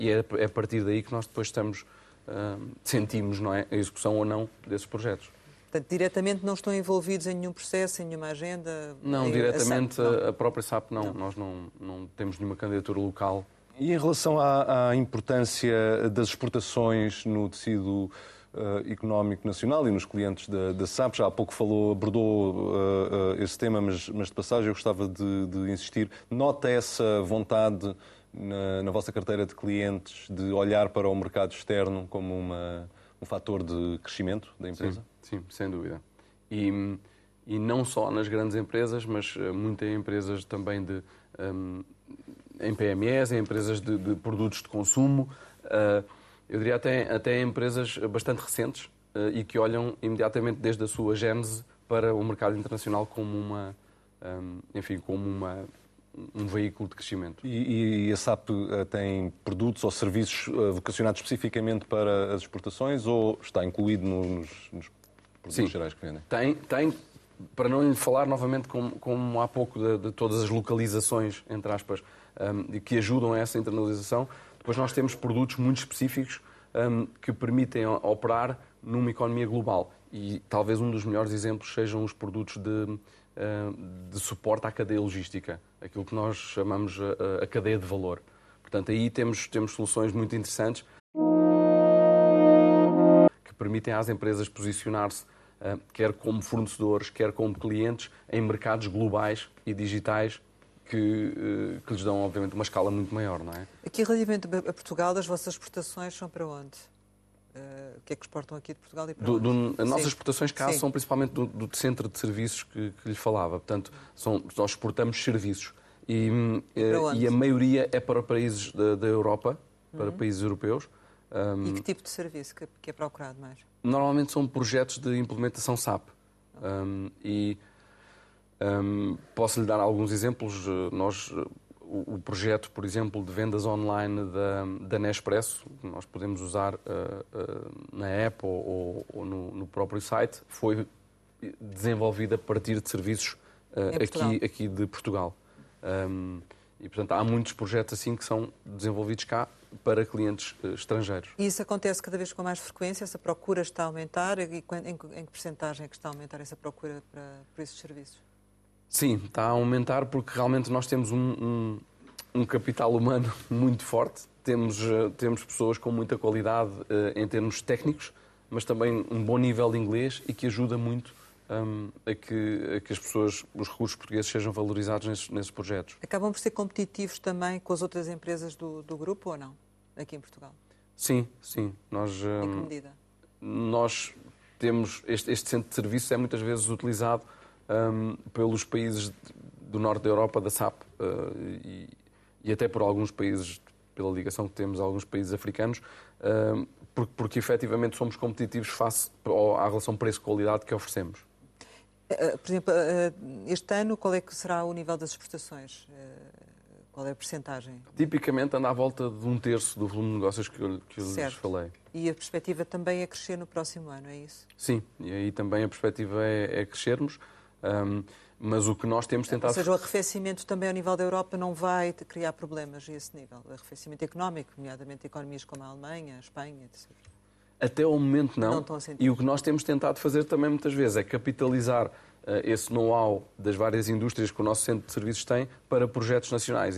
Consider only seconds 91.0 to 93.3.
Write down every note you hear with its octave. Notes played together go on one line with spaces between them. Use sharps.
F3 A#3 D#4
F3 C4 D#4